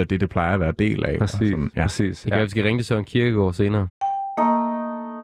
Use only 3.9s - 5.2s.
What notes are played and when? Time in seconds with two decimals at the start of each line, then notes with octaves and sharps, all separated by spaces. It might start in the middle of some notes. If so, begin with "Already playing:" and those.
4.01 G5
4.37 A3 A#3 D#4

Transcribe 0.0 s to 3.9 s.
af det, det plejer at være del af? Og Præcis, Sådan, ja. præcis. Det kan ja. Vi skal ringe til Søren Kierkegaard senere.